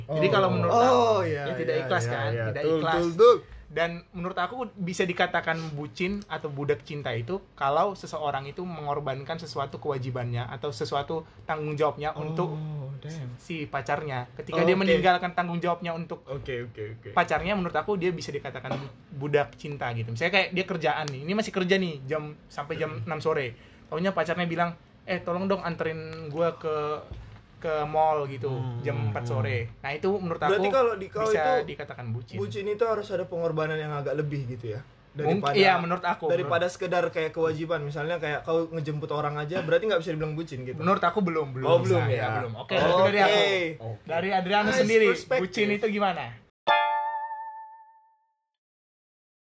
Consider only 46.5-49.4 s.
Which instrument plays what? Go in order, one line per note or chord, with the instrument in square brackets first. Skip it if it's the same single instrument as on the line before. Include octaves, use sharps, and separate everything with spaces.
[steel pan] D5 F5 G#5 [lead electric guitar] A5